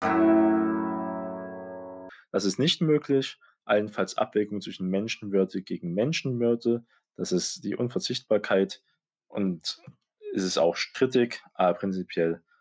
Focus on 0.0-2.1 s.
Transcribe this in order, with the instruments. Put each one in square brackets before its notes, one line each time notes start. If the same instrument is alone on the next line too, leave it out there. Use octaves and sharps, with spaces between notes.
[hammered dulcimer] F#2 A2 F#3 E4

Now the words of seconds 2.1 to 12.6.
Das ist nicht möglich. Allenfalls Abwägung zwischen Menschenwürde gegen Menschenwürde. Das ist die Unverzichtbarkeit und ist es auch strittig, aber prinzipiell